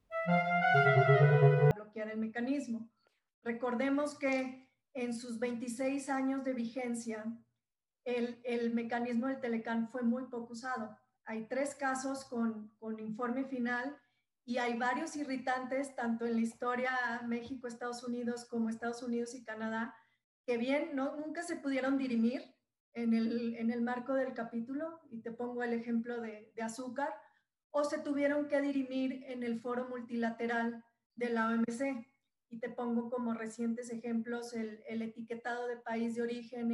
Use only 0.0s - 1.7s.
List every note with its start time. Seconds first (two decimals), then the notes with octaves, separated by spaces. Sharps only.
0.11 E5
0.27 F3 F5
0.44 F5
0.61 F#5
0.74 C#3 F5
0.84 C#3 E5
0.96 C3 F5
1.04 E5
1.08 C#3
1.14 D#5
1.20 D3 B4
1.31 D3
1.41 C#3
1.54 D3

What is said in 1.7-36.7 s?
bloquear el mecanismo. Recordemos que en sus 26 años de vigencia, el, mecanismo del Telecán fue muy poco usado. Hay tres casos con, informe final y hay varios irritantes, tanto en la historia México, Estados Unidos, como Estados Unidos y Canadá, que bien no, nunca se pudieron dirimir en el, marco del capítulo, y te pongo el ejemplo de azúcar, o se tuvieron que dirimir en el foro multilateral de la OMC. y te pongo como recientes ejemplos el, etiquetado de país de origen